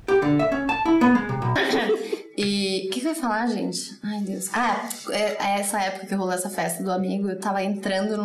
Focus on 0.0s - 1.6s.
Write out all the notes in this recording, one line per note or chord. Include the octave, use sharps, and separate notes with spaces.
G4
D3
E5
C#4
A5
E4
B3
G#3
C3
B1